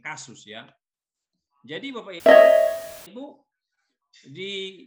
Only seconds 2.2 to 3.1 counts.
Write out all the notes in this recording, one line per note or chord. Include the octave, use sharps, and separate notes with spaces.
C#5 D#5 E5